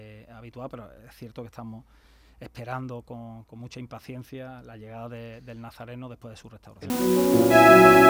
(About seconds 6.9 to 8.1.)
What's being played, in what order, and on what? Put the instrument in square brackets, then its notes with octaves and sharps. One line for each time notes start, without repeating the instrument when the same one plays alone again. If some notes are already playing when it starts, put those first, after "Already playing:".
Already playing: [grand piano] B3
F#3
C#4
A#2
[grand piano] E4 [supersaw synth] E5 G#5
[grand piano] F#3
C#4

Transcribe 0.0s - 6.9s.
habituados, pero es cierto que estamos esperando con, mucha impaciencia la llegada del Nazareno después de su restauración.